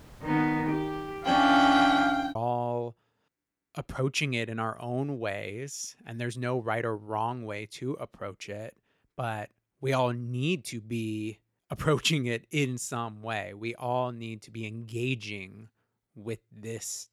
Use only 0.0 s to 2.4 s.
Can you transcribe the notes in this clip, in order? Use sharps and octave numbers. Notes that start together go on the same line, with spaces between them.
D#3 B3
G4
E3 C#4 D4 F5 G5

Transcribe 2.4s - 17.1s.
all approaching it in our own ways, and there's no right or wrong way to approach it. But we all need to be approaching it in some way. We all need to be engaging with this